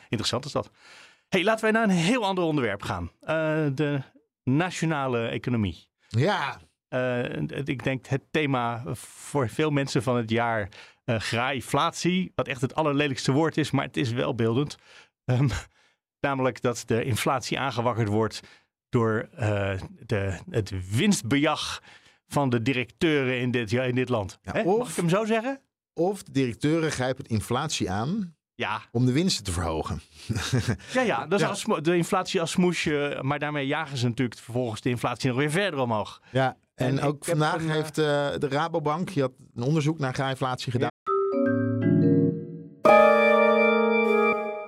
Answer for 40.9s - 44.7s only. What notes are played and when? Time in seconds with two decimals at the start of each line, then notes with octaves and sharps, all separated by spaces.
41.07 G4 D#6 E6
41.32 B3 C#4 C#5
41.46 A2 G6
41.82 D3 E3 G#3 C#4 D4 F4
42.02 C#4 A#4
42.85 A3 A#4 D5 D#5 G#5 D6
44.05 G#4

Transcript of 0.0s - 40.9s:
Interessant is dat. Hey, laten wij naar een heel ander onderwerp gaan. De nationale economie. Ja. Uh, ik denk het thema voor veel mensen van het jaar uh, graaiflatie. Wat echt het allerlelijkste woord is, maar het is wel beeldend. Um, namelijk dat de inflatie aangewakkerd wordt door uh, de, het winstbejag van de directeuren in dit, in dit land. Ja, of, Mag ik hem zo zeggen? Of de directeuren grijpen inflatie aan ja. om de winsten te verhogen. ja, ja, dat is als, de inflatie als smoesje. Maar daarmee jagen ze natuurlijk vervolgens de inflatie nog weer verder omhoog. Ja, en, En ook vandaag een, heeft uh, de Rabobank, die had een onderzoek naar graaiflatie gedaan.